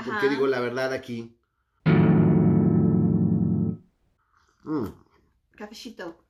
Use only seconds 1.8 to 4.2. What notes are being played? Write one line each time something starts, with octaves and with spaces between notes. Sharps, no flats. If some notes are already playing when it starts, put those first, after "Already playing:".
F2 A2 D3 D#3 F3 F#3